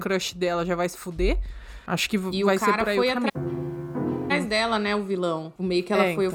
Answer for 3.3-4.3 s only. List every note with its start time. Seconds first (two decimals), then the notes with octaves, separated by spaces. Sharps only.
3.35 D2 C3 F3
3.95 F2 C3 D#3 G#3 B3